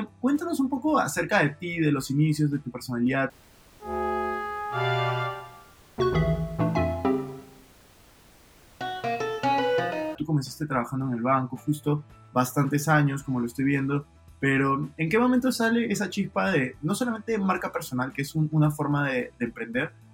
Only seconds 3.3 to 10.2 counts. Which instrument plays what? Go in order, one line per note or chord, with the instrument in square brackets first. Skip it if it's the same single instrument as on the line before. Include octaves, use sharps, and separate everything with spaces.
[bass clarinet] D2 [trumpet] G#4
[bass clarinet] B2 [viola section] G4 D5 F5
[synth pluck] D#2 C3 F#4 C#6 F#6
A1 D#2 D#3 E3 G#4 E5
A#2 E3 A3 D4
F2 C4 F4 E5 G#5
C#3 G3 C4 G4
[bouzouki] F#4
A#3
A4
C#4
B4
F3
D#4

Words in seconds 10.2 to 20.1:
Tú comenzaste trabajando en el banco justo bastantes años, como lo estoy viendo, pero ¿en qué momento sale esa chispa de, no solamente marca personal, que es una forma de, de emprender,